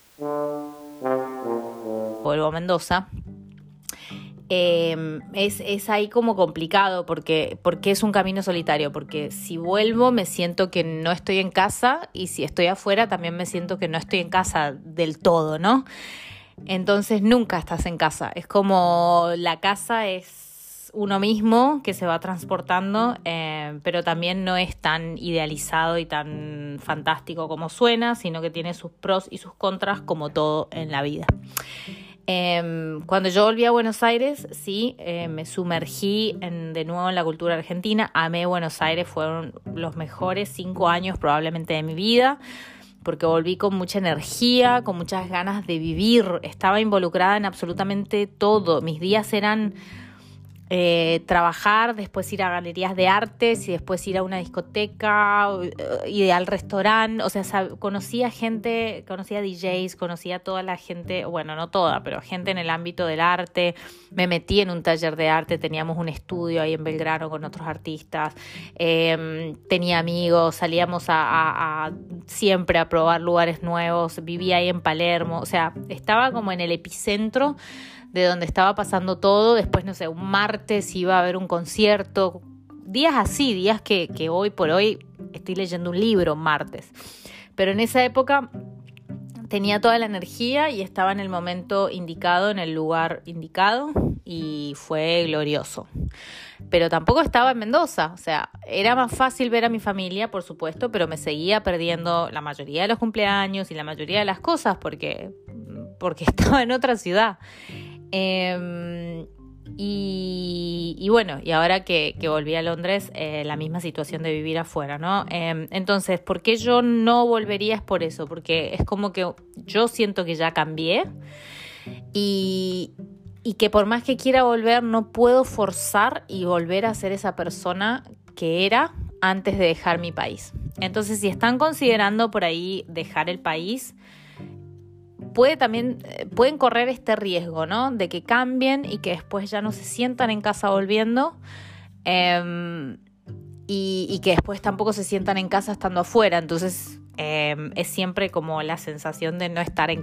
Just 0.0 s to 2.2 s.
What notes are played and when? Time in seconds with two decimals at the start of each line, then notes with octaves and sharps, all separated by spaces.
0.20 D3
1.02 C3
1.43 A#2
1.84 A2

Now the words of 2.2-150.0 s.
vuelvo a Mendoza, em, es, ahí como complicado porque, porque es un camino solitario, porque si vuelvo me siento que no estoy en casa y si estoy afuera también me siento que no estoy en casa del todo, ¿no? Entonces nunca estás en casa, es como la casa es uno mismo que se va transportando, eh, pero también no es tan idealizado y tan fantástico como suena, sino que tiene sus pros y sus contras como todo en la vida. Em, cuando yo volví a Buenos Aires, sí, eh, me sumergí de nuevo en la cultura argentina, amé Buenos Aires, fueron los mejores cinco años probablemente de mi vida. porque volví con mucha energía, con muchas ganas de vivir, estaba involucrada en absolutamente todo, mis días eran eh, trabajar, después ir a galerías de artes y después ir a una discoteca y al restaurante. O sea, conocía gente, conocía DJs, conocía toda la gente, bueno, no toda, pero gente en el ámbito del arte. Me metí en un taller de arte, teníamos un estudio ahí en Belgrano con otros artistas. Em, tenía amigos, salíamos a, siempre a probar lugares nuevos. Vivía ahí en Palermo, o sea, estaba como en el epicentro de donde estaba pasando todo. Después, no sé, un martes iba a haber un concierto. Días así, días que, que hoy por hoy estoy leyendo un libro martes. Pero en esa época tenía toda la energía y estaba en el momento indicado, en el lugar indicado y fue glorioso. Pero tampoco estaba en Mendoza, o sea, era más fácil ver a mi familia, por supuesto, pero me seguía perdiendo la mayoría de los cumpleaños y la mayoría de las cosas porque, porque estaba en otra ciudad. Em, y, bueno, y ahora que, volví a Londres, eh, la misma situación de vivir afuera, ¿no? Em, entonces, ¿por qué yo no volvería? Es por eso, porque es como que yo siento que ya cambié y, y que por más que quiera volver, no puedo forzar y volver a ser esa persona que era antes de dejar mi país. Entonces, si están considerando por ahí dejar el país, puede también, eh, pueden correr este riesgo, ¿no? De que cambien y que después ya no se sientan en casa volviendo. Em, y, que después tampoco se sientan en casa estando afuera. Entonces em, es siempre como la sensación de no estar en